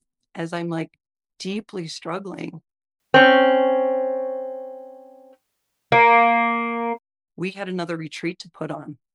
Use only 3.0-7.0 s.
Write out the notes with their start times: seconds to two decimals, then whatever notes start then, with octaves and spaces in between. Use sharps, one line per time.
3.14 C4 C#4
5.92 A#3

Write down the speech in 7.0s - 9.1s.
we had another retreat to put on.